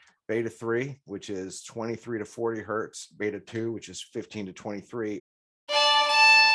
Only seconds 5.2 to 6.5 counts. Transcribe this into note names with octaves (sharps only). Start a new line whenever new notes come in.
D5 A5
A5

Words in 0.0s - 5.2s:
Beta three, which is 23 to 40 hertz, beta two, which is 15 to 23,